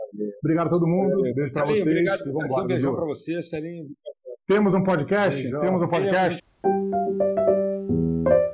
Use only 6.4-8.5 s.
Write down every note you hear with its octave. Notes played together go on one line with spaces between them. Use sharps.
G3 G5
F5
G3
D5
E5
G3 D5
E2
C5
D5